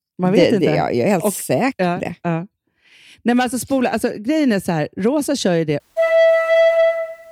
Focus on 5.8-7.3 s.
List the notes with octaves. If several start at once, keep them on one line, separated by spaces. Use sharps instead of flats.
E5